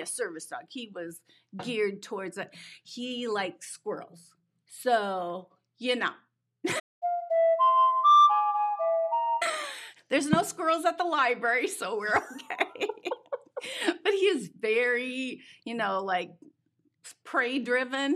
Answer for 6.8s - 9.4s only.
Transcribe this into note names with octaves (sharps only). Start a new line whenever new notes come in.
F5
E5
C6
D6
G#5
G#5
E5
A#5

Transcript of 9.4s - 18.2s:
there's no squirrels at the library, so we're okay. but he is very, you know, like prey driven.